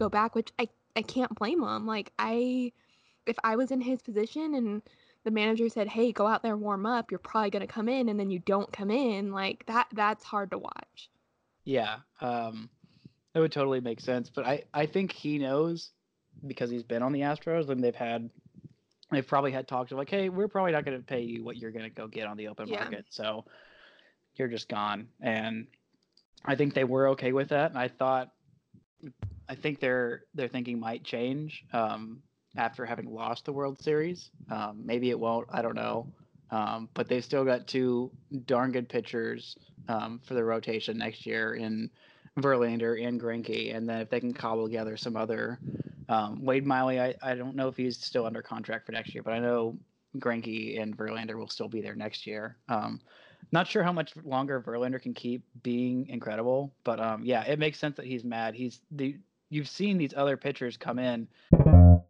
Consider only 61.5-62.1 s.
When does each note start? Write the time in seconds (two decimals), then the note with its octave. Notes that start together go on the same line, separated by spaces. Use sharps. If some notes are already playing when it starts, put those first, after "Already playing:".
61.53 E3
61.59 C#3
61.66 D#3
61.73 F2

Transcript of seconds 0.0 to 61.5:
go back, which I, I can't blame him. Like, I, if I was in his position and the manager said, "Hey, go out there warm up. You're probably going to come in," and then you don't come in, like that that's hard to watch. Yeah, um, that would totally make sense. But I I think he knows because he's been on the Astros and they've had they've probably had talks of like, "Hey, we're probably not going to pay you what you're going to go get on the open yeah. market, so you're just gone." And I think they were okay with that. And I thought, I think their their thinking might change. Um, after having lost the World Series. Um, maybe it won't. I don't know. Um, but they've still got two darn good pitchers um, for the rotation next year in Verlander and Greinke. And then if they can cobble together some other um, Wade Miley, I, I don't know if he's still under contract for next year, but I know Greinke and Verlander will still be there next year. Um, not sure how much longer Verlander can keep being incredible, but um, yeah, it makes sense that he's mad. He's the you've seen these other pitchers come in